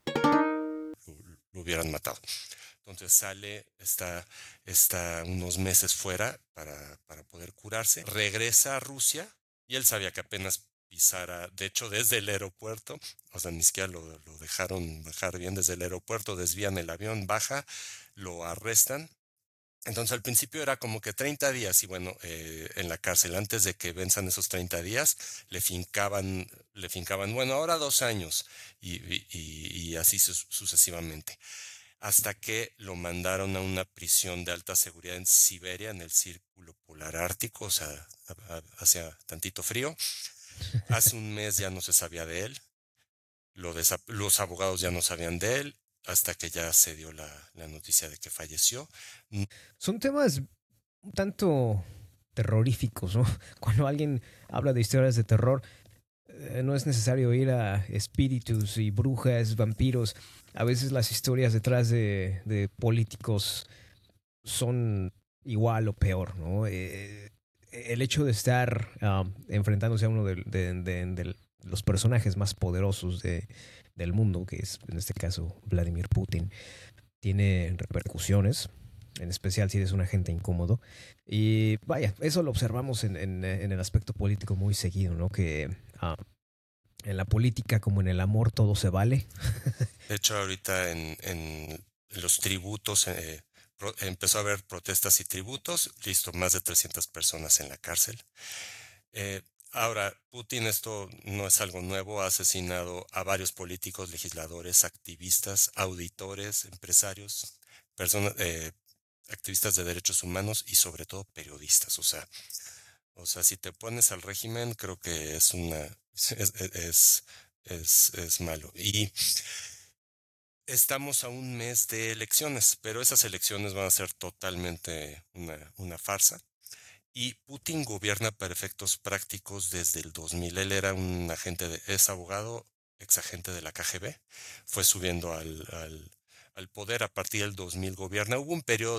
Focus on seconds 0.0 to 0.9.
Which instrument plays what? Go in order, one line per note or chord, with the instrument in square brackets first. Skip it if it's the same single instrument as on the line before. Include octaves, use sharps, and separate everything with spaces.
[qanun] C#5
A#4
D4
D#4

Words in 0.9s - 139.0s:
lo, lo hubieran matado. Entonces sale, está, está unos meses fuera para, para poder curarse, regresa a Rusia y él sabía que apenas de hecho desde el aeropuerto, o sea, ni siquiera lo, dejaron bajar bien desde el aeropuerto, desvían el avión, baja, lo arrestan entonces al principio era como que 30 días y bueno, eh, en la cárcel, antes de que venzan esos 30 días, le fincaban, le fincaban, bueno, ahora dos años y así sucesivamente. Hasta que lo mandaron a una prisión de alta seguridad en Siberia, en el Círculo Polar Ártico, o sea, hacia tantito frío. Hace un mes ya no se sabía de él. los abogados ya no sabían de él hasta que ya se dio la, noticia de que falleció. Son temas un tanto terroríficos, ¿no? Cuando alguien habla de historias de terror, eh, no es necesario ir a espíritus y brujas, vampiros. A veces las historias detrás de, de políticos son igual o peor, ¿no? Eh, el hecho de estar um, enfrentándose a uno de, los personajes más poderosos del mundo, que es en este caso Vladimir Putin, tiene repercusiones, en especial si eres un agente incómodo. Y vaya, eso lo observamos en, el aspecto político muy seguido, ¿no? Que uh, en la política como en el amor todo se vale. De hecho, ahorita en, en los tributos... Eh, empezó a haber protestas y tributos, listo, más de 300 personas en la cárcel. Eh, ahora, Putin, esto no es algo nuevo, ha asesinado a varios políticos, legisladores, activistas, auditores, empresarios, personas, eh, activistas de derechos humanos y sobre todo periodistas. O sea, o sea, si te pones al régimen, creo que es una es, es, es malo. Y estamos a un mes de elecciones, pero esas elecciones van a ser totalmente una, una farsa. Y Putin gobierna para efectos prácticos desde el 2000. Él era un agente, de, es abogado, ex agente de la KGB. Fue subiendo al, al, al, poder a partir del 2000 gobierna. Hubo un periodo